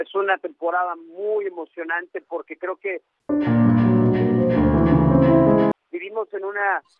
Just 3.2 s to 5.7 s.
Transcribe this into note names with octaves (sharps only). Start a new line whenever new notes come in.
D4
A#2
G2
F#3
B2
A#3
F3
D2
E3
C#3
C4
E4
G#3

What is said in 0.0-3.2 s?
Es una temporada muy emocionante porque creo que